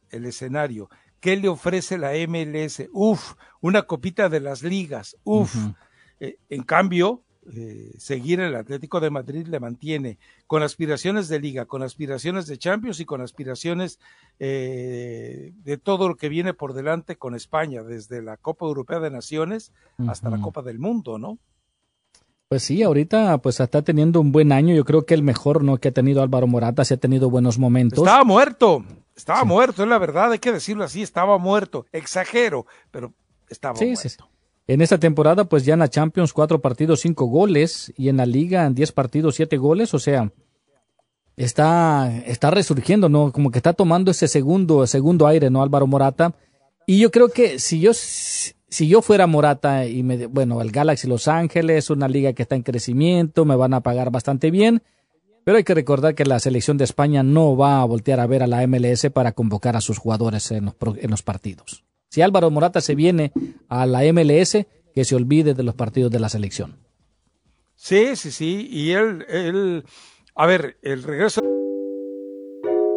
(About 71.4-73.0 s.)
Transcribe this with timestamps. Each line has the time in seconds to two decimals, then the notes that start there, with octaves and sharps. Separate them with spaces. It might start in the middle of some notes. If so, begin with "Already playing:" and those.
Already playing: D4 G4 B4
72.63 F4 G#4 C5 D#5 F#5